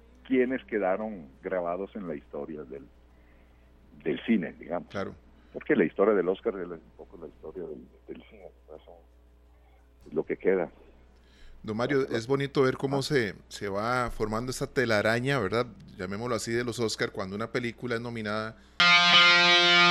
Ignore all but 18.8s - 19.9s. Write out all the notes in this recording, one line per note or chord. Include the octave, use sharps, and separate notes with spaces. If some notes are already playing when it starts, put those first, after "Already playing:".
Already playing: F3
F3